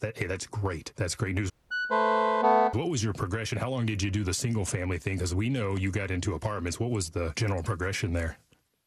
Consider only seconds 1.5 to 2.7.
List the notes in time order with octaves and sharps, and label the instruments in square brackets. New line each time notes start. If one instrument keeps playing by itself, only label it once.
[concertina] F#6
A3 B4 C5
A3 B3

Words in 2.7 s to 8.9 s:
What was your progression? How long did you do the single family thing? Because we know you got into apartments. What was the general progression there?